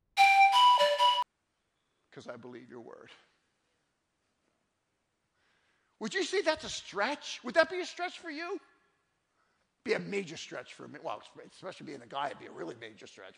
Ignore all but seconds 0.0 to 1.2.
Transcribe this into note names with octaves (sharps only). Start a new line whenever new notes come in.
G5
B5
D5
B5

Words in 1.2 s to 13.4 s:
because I believe your word. Would you say that's a stretch? Would that be a stretch for you? Be a major stretch for me. Well, especially being a guy, it'd be a really major stretch.